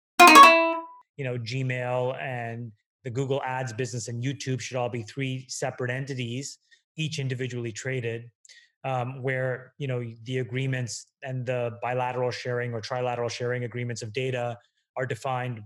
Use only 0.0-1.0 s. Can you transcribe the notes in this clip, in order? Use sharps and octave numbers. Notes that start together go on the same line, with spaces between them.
F4
D#4
C#5
E4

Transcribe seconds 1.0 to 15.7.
you know Gmail and the Google Ads business and YouTube should all be three separate entities, each individually traded, um, where you know the agreements and the bilateral sharing or trilateral sharing agreements of data are defined